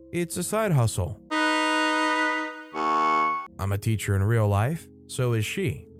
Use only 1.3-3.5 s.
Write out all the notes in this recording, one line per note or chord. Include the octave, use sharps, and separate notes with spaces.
D#4 B4
D#2 C#6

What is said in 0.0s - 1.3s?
It's a side hustle.